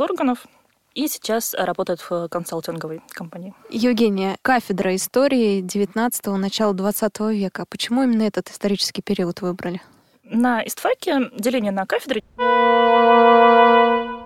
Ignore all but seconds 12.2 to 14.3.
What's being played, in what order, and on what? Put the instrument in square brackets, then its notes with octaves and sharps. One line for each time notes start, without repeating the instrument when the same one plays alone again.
[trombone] A#3 [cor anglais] B4